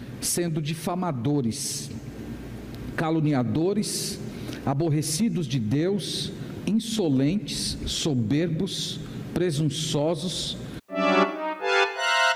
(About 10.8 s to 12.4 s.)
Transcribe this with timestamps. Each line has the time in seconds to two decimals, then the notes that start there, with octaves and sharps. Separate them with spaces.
10.91 F#3 G3 C#4 D4 D5 E5
11.26 D#4
11.61 G4 A4 B4 F5 G#5 A5
11.96 C5 E5 F5 A#5 F#6